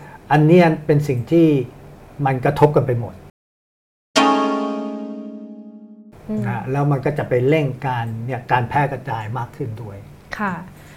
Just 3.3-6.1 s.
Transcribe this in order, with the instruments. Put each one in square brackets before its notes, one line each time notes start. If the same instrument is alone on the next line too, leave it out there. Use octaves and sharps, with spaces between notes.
[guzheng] G#3 A3 C#4 D#4 F4 G5